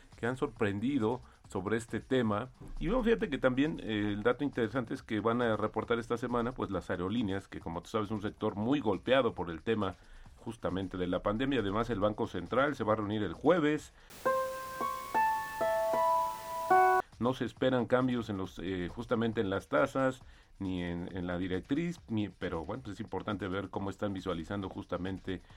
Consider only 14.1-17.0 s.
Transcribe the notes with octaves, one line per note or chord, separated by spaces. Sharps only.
C5
C#6
A5
E5
B5
F#4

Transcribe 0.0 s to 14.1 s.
que han sorprendido sobre este tema y bueno, fíjate que también eh, el dato interesante es que van a reportar esta semana pues las aerolíneas que como tú sabes es un sector muy golpeado por el tema justamente de la pandemia. Además, el Banco Central se va a reunir el jueves.